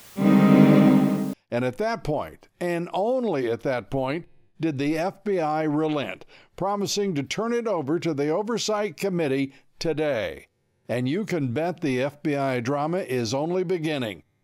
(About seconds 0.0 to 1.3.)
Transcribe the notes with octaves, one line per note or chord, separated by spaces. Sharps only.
D3 D#3 G3 G#3 C4 D#4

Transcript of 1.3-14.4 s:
and at that point, and only at that point, did the FBI relent, promising to turn it over to the Oversight Committee today. And you can bet the FBI drama is only beginning.